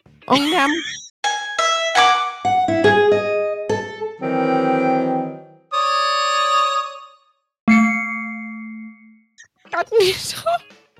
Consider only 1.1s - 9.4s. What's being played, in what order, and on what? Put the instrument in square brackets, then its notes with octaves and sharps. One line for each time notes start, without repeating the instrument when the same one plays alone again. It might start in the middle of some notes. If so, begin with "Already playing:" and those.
[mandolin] G#5
E5
F#5 G#5 A#5 D6
[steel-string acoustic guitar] F#5
E4
G#4
D#5
A4
[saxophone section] D#3 E3 F#3 C4
[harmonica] C#5 D5 D#6
[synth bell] A3 C7 C#7